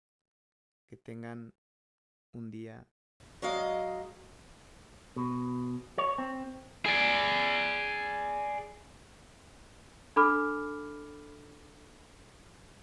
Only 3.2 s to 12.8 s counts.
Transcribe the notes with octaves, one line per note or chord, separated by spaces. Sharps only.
F#3 G#3 D#5 F5
B2
C#5
C4
G#4 D5
D4 A4 B5 D6 F6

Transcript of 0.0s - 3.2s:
Que tengan un día